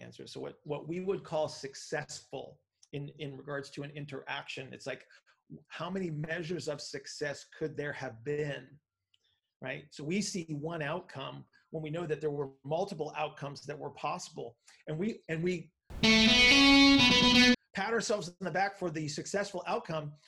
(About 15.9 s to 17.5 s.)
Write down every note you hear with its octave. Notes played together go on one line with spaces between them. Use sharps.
A3
B3
C#4
B3
B3
B3
B3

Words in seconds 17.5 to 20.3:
pat ourselves in the back for the successful outcome